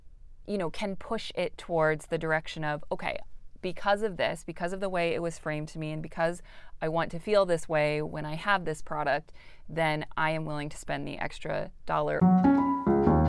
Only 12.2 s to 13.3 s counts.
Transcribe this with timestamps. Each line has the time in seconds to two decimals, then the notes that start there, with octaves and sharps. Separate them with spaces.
12.21 F#3
12.44 C#4
12.58 B5
12.87 C#2
13.07 D#2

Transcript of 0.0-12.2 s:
you know, can push it towards the direction of, okay, because of this, because of the way it was framed to me, and because I want to feel this way when I have this product, then I am willing to spend the extra dollar